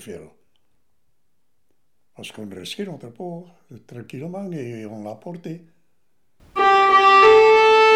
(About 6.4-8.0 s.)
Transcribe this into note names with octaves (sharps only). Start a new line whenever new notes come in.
G4
G4
A4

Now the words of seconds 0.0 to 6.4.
faire. Parce qu'on restait notre peau tranquillement et on l'a porté.